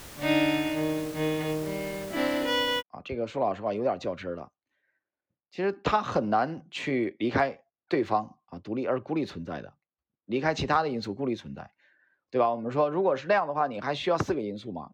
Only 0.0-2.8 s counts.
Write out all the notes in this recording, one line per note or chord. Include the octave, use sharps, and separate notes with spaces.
D3 D4 D#4
D#3
D#3
G3
C4 D4 E4
B4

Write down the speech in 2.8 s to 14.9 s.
啊，这个说老实话有点较真了。其实它很难去离开对方啊，独立而孤立存在的，离开其他的因素孤立存在，对吧？我们说，如果是那样的话，你还需要四个因素吗？